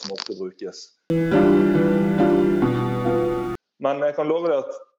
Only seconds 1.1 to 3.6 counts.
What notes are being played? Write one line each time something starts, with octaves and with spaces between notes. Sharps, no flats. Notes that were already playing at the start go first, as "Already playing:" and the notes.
Already playing: E3
G3 D4 F4
E3
G3 D4 F4
B2
B3 F4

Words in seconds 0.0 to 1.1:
som ofte brukes.